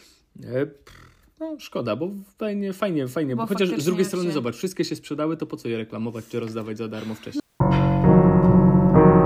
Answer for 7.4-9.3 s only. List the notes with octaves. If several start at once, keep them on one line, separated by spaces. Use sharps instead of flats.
F#1
F2 D#3 F#3
F#1
F2 D#3 F#3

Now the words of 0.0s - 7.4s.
Pff, No szkoda, bo fajnie, fajnie, fajnie. Bo Bo chociaż z drugiej strony się- zobacz, wszystkie się sprzedały, to po co je reklamować czy rozdawać za darmo wcześniej?